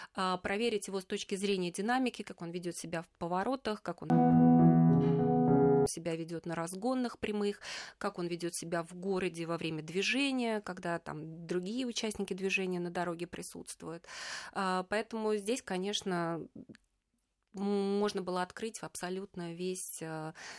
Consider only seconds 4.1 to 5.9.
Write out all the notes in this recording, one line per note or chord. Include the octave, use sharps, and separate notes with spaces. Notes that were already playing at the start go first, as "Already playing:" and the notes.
Already playing: E3 B3
B3
E3
C#3
B3
C#3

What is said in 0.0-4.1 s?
а, проверить его с точки зрения динамики, как он ведет себя в поворотах, как он